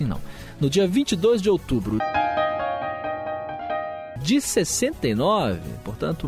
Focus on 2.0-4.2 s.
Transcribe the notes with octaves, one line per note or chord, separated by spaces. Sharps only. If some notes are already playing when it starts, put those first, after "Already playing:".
Already playing: D#5 G5
F5 G#5
D#5 G5
C#5 F5
D#5 G5
D#5 G5
D#5 G5
G5
F5
D#5 G5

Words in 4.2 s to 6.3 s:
de 69, portanto